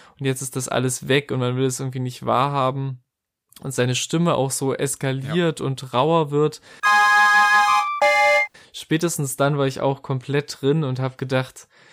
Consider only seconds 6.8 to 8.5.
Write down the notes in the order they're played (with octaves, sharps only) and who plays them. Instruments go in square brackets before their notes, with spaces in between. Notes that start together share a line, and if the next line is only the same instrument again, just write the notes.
[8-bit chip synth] G#5 C6 D#6 [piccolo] G#6
[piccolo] D6
[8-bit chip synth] D5 G#5 [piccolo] C7